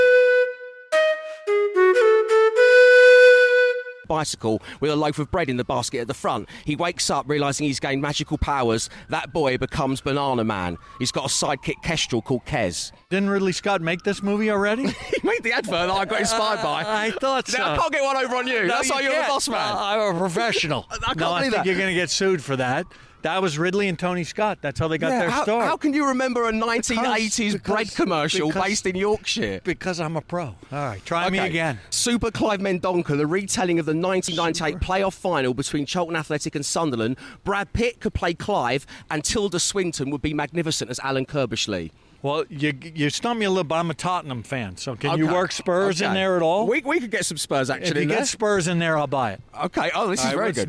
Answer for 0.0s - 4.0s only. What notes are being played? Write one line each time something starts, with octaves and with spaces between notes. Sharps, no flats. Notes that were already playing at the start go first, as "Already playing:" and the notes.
Already playing: B4
D#5
G#4
F#4
B4
A4
A4
B4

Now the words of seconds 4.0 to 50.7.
bicycle with a loaf of bread in the basket at the front. He wakes up realising he's gained magical powers. That boy becomes Banana Man. He's got a sidekick kestrel called Kez. Didn't Ridley Scott make this movie already? He made the advert that I got inspired by. I thought so. Now, I can't get one over on you. That's No, why you you're the can't. boss man. Uh, I'm a professional. I can't no, I think that. you're going to get sued for that. That was Ridley and Tony Scott. That's how they got Yeah, their how, start. how can you remember a 1980s Because- bread commercial because- based in Yorkshire? because I'm a pro. All right, try me again. Super Clive Mendonca, the retelling of the 1998 playoff final between Charlton Athletic and Sunderland. Brad Pitt could play Clive, and Tilda Swinton would be magnificent as Alan Curbishley. Well, you you stumped me a little, but I'm a Tottenham fan. So can you work Spurs in there at all? We, we could get some Spurs if actually. you in there. get Spurs in there, I'll buy it. okay. Oh, this All is right, very what's good.